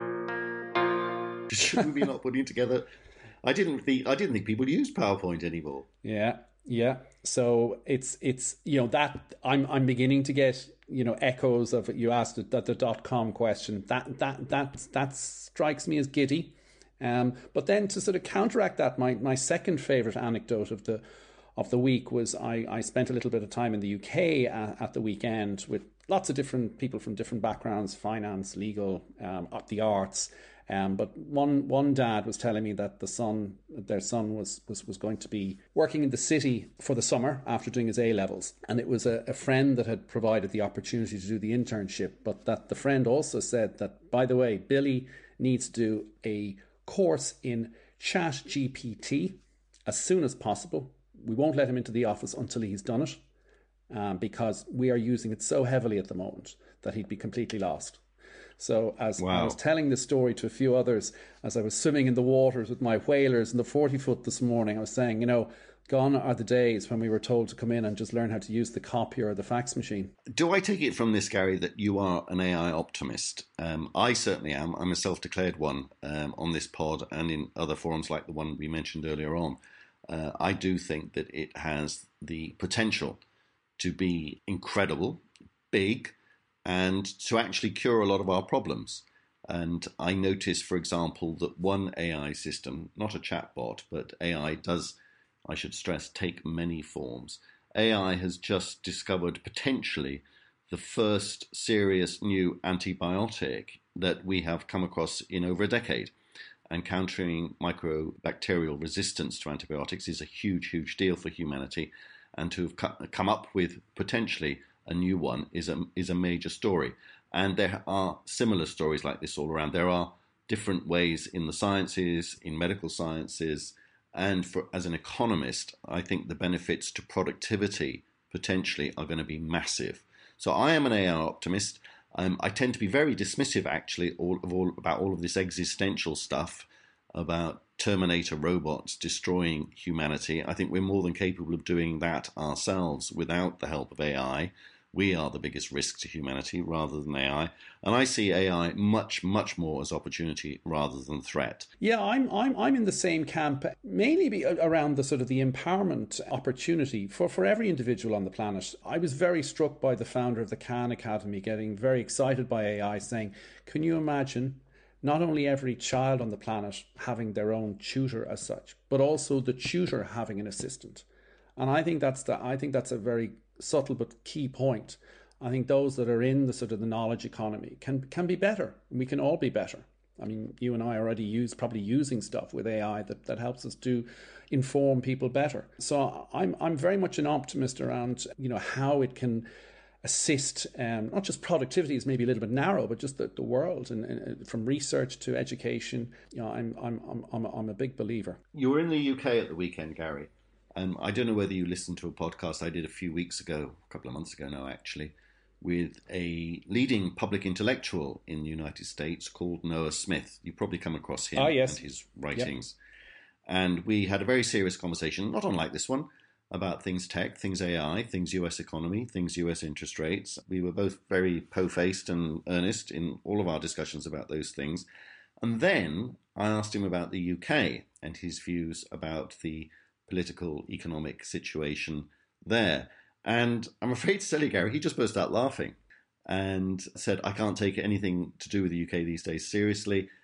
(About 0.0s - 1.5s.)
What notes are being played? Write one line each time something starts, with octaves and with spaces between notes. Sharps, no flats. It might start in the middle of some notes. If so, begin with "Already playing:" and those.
Already playing: A#2 F3
A#3
A#2 F3 F4